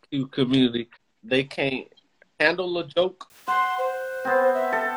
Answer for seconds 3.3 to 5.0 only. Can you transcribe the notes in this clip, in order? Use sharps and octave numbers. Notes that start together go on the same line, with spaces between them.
F#5 C6
C5
B3 C4
E5
A4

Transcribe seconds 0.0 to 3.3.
community they can't handle a joke?